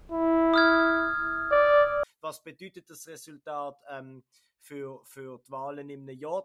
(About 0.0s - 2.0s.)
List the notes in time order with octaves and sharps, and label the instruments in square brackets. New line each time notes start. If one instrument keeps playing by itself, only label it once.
[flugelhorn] E4
[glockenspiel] D#6 F6 G#6
[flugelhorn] D5